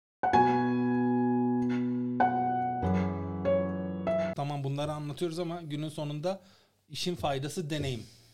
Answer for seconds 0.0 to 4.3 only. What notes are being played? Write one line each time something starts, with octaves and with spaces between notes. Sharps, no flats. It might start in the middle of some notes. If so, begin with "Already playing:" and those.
F#5
B2 B3 F#4 G#5
F#5
F#2 E3 C#4 G#4
C#5
E5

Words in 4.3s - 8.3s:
Tamam bunları anlatıyoruz ama günün sonunda işin faydası deneyim.